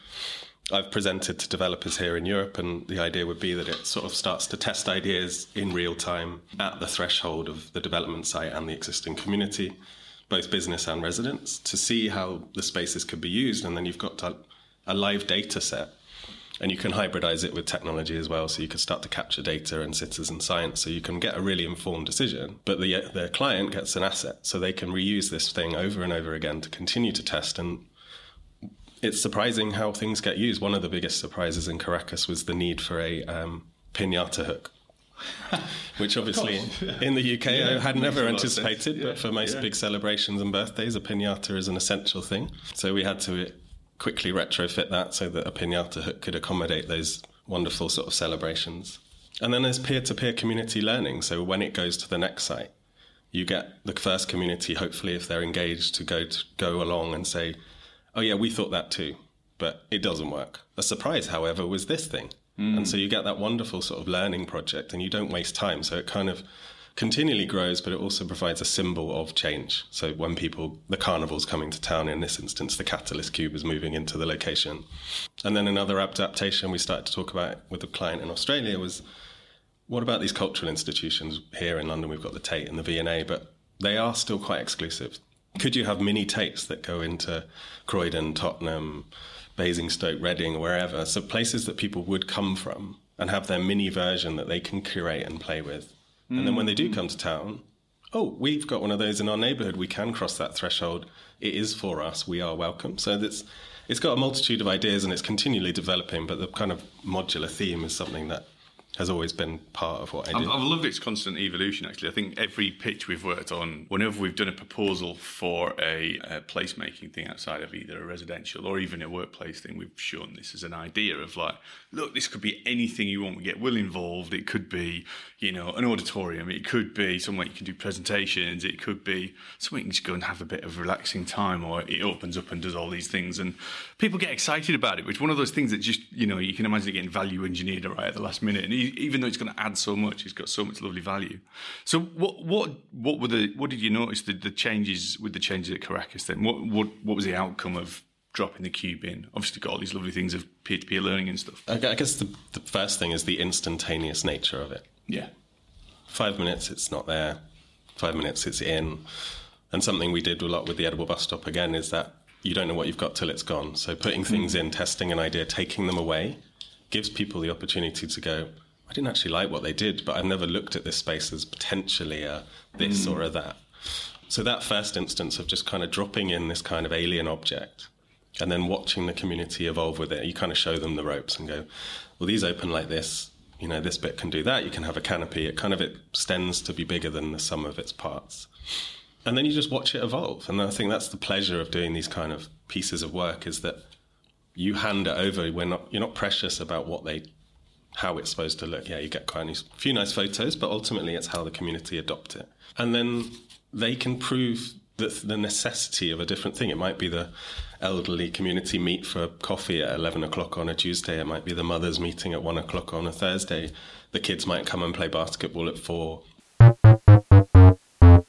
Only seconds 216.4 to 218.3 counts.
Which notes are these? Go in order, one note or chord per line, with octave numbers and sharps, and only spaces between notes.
A#2
A2
G#2
G2
F#2
F2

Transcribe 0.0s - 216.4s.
I've presented to developers here in Europe, and the idea would be that it sort of starts to test ideas in real time at the threshold of the development site and the existing community, both business and residents, to see how the spaces could be used. And then you've got a, live data set and you can hybridize it with technology as well. So you can start to capture data and citizen science. So you can get a really informed decision, but the, the client gets an asset. So they can reuse this thing over and over again to continue to test. And it's surprising how things get used. One of the biggest surprises in Caracas was the need for a um, pinata hook. which obviously in the UK yeah, I had never anticipated, yeah, but for most yeah. big celebrations and birthdays, a pinata is an essential thing. So we had to quickly retrofit that so that a pinata hook could accommodate those wonderful sort of celebrations. And then there's peer to peer community learning. So when it goes to the next site, you get the first community, hopefully, if they're engaged, to go to go along and say, "Oh yeah, we thought that too, but it doesn't work." A surprise, however, was this thing, mm. and so you get that wonderful sort of learning project, and you don't waste time. So it kind of continually grows, but it also provides a symbol of change. So when people, the carnival's coming to town, in this instance, the Catalyst Cube is moving into the location. And then another adaptation we started to talk about with a client in Australia was what about these cultural institutions? Here in London, we've got the Tate and the V&A, but they are still quite exclusive. Could you have mini Tates that go into Croydon, Tottenham, Basingstoke, Reading, wherever? So places that people would come from and have their mini version that they can curate and play with. Mm. And then when they do come to town, oh, we've got one of those in our neighborhood. We can cross that threshold. It is for us. We are welcome. So that's, it's got a multitude of ideas and it's continually developing, but the kind of modular theme is something that has always been part of what I do. I've, I've, loved its constant evolution, actually. I think every pitch we've worked on, whenever we've done a proposal for a, a placemaking thing outside of either a residential or even a workplace thing, we've shown this as an idea of like, look, this could be anything you want. We get Will involved. It could be, you know, an auditorium. It could be somewhere you can do presentations. It could be somewhere you can just go and have a bit of relaxing time or it opens up and does all these things. And people get excited about it, which one of those things that just, you know, you can imagine it getting value engineered right at the last minute. And even though it's going to add so much, it's got so much lovely value. So what what what were the what did you notice the, the changes with the changes at Caracas then? What what what was the outcome of dropping the cube in? Obviously, got all these lovely things of peer to peer learning and stuff. I guess the, the first thing is the instantaneous nature of it. Yeah, five minutes, it's not there. Five minutes, it's in. And something we did a lot with the edible bus stop again is that you don't know what you've got till it's gone. So putting things in, testing an idea, taking them away, gives people the opportunity to go, I didn't actually like what they did, but I've never looked at this space as potentially a this mm. or a that. So that first instance of just kind of dropping in this kind of alien object and then watching the community evolve with it, you kind of show them the ropes and go, well, these open like this. You know, this bit can do that. You can have a canopy. It kind of extends to be bigger than the sum of its parts. And then you just watch it evolve. And I think that's the pleasure of doing these kind of pieces of work is that you hand it over. We're not, you're not precious about what they how it's supposed to look. Yeah, you get quite a few nice photos, but ultimately it's how the community adopt it. And then they can prove the, the necessity of a different thing. It might be the elderly community meet for coffee at 11 o'clock on a Tuesday. It might be the mothers meeting at 1 o'clock on a Thursday. The kids might come and play basketball at 4.